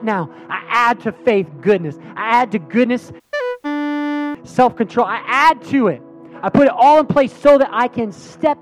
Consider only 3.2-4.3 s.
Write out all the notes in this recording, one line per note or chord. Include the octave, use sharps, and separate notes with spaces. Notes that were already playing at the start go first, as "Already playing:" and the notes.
D5
B4
D4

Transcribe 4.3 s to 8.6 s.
self control. I add to it. I put it all in place so that I can step